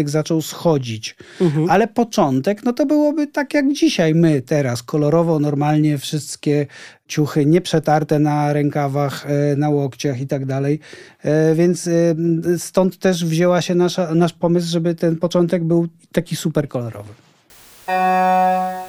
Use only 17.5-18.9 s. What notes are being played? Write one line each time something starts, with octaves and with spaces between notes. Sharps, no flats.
F#3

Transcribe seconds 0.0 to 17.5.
zaczął schodzić. Mhm. Ale początek, no to byłoby tak jak dzisiaj my teraz, kolorowo, normalnie wszystkie ciuchy nieprzetarte na rękawach, e, na łokciach i tak dalej. E, więc e, stąd też wzięła się nasza, nasz pomysł, żeby ten początek był taki super kolorowy